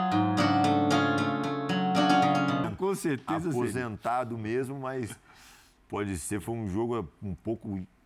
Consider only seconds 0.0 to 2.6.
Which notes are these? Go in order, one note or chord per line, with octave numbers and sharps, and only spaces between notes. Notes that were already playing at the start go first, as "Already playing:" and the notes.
Already playing: F#3 F4 G#4
G#2
C#3 D4 F#4
A3
C#3 C#4 F4
A3
A3
F#3
C#3 D4 F#4
C#4 F4
C#3
C#4
B2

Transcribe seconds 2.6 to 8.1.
Então, com certeza aposentado seria. mesmo, mas pode ser. Foi um jogo um pouco